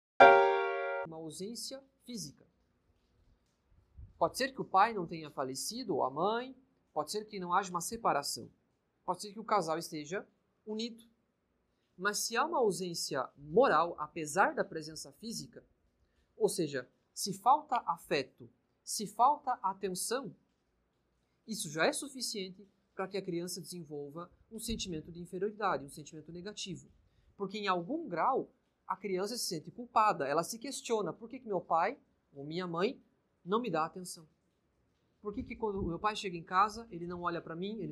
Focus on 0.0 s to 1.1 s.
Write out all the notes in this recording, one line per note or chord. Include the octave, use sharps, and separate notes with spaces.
G4 A#4 C#5 F5 G5